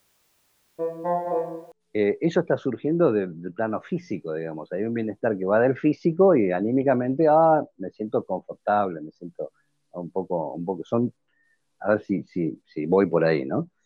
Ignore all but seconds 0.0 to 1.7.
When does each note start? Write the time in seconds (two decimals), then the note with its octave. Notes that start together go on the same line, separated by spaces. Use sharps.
0.79 E3
1.04 F3
1.26 F3
1.31 E3